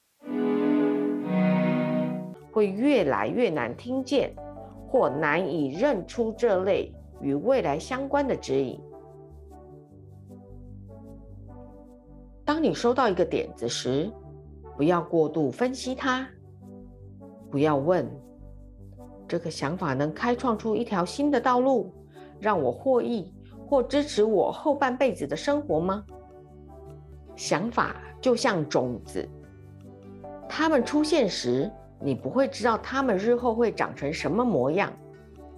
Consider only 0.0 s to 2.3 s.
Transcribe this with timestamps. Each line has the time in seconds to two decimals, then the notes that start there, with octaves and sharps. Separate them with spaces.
0.24 E3 G#3 B3 D4
1.20 D#3 F#3 B3 D#4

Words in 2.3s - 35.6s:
会越来越难听见或难以认出这类与未来相关的指引。当你收到一个点子时，不要过度分析它，不要问这个想法能开创出一条新的道路，让我获益或支持我后半辈子的生活吗？想法就像种子，它们出现时，你不会知道它们日后会长成什么模样。